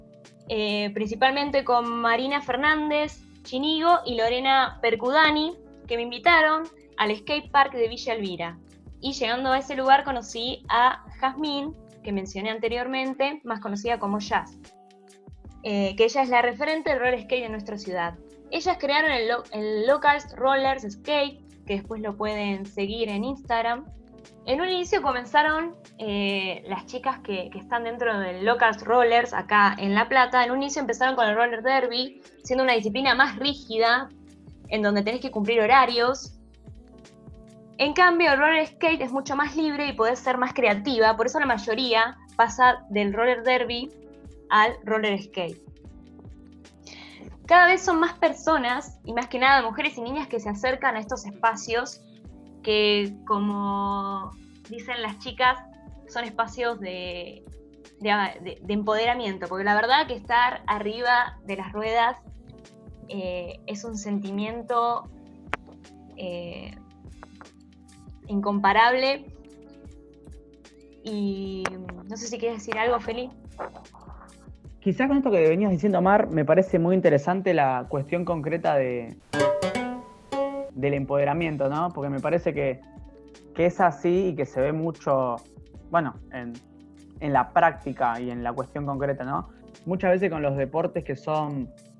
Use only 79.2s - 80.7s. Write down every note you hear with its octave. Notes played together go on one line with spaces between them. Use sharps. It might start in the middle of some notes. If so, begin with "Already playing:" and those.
D3
C#3
F#3
B3
C#4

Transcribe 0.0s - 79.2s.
eh, principalmente con Marina Fernández Chinigo y Lorena Percudani, que me invitaron al skate park de Villa Elvira. Y llegando a ese lugar conocí a Jazmín, que mencioné anteriormente, más conocida como Jazz. eh, que ella es la referente del roller skate de nuestra ciudad. Ellas crearon el, lo- el Locals Rollers Skate, que después lo pueden seguir en Instagram. En un inicio comenzaron eh, las chicas que, están dentro del Locals Rollers acá en La Plata. En un inicio empezaron con el roller derby, siendo una disciplina más rígida, en donde tenés que cumplir horarios. En cambio, el roller skate es mucho más libre y podés ser más creativa, por eso la mayoría pasa del roller derby al roller skate. Cada vez son más personas, y más que nada mujeres y niñas, que se acercan a estos espacios que, como dicen las chicas, son espacios de, de- de- de empoderamiento, porque la verdad que estar arriba de las ruedas eh, es un sentimiento eh, incomparable. Y no sé si quieres decir algo, Feli. Quizás con esto que venías diciendo, Mar, me parece muy interesante la cuestión concreta de-